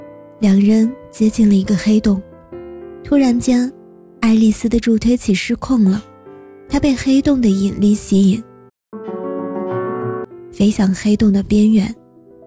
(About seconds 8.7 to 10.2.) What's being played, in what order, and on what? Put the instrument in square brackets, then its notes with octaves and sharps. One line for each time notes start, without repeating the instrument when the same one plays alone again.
[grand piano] A3
F#3
C#4
F#3
F#3
B2
A3
B2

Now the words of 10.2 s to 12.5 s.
飞向黑洞的边缘。